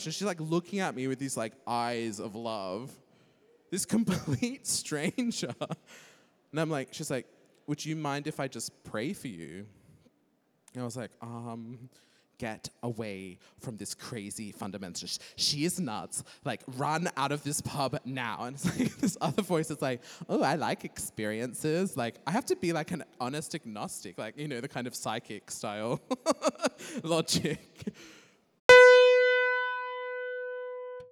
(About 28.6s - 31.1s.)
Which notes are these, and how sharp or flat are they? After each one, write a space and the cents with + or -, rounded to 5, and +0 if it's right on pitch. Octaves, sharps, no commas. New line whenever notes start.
B4 +15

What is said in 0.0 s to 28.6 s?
And she's like looking at me with these like eyes of love. This complete stranger. And I'm like, she's like, would you mind if I just pray for you? And I was like, um, get away from this crazy fundamentalist. She is nuts. Like, run out of this pub now. And like this other voice is like, oh, I like experiences. Like, I have to be like an honest agnostic, like, you know, the kind of psychic style logic.